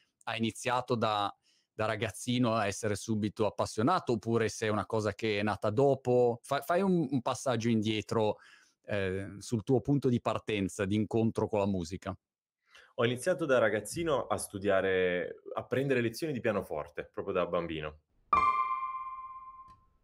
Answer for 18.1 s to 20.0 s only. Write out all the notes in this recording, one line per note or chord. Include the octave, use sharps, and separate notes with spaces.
C6 D6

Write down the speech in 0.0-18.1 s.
hai iniziato da, da, ragazzino a essere subito appassionato oppure se è una cosa che è nata dopo. Fa, fai un, un passaggio indietro eh, sul tuo punto di partenza, di incontro con la musica? Ho iniziato da ragazzino a studiare, a prendere lezioni di pianoforte, proprio da bambino.